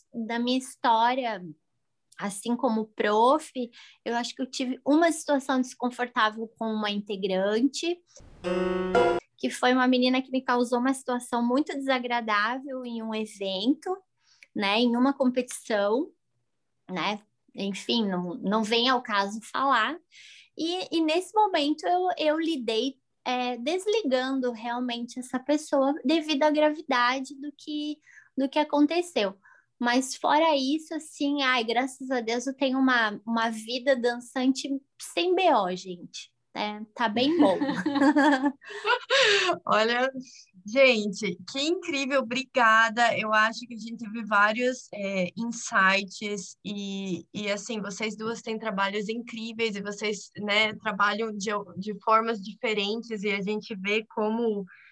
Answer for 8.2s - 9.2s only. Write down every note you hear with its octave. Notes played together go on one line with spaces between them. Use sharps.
F3 F#3
B1 B2 F3 F4 G#4 B4 F5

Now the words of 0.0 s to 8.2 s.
da minha história, assim como prof, eu acho que eu tive uma situação desconfortável com uma integrante,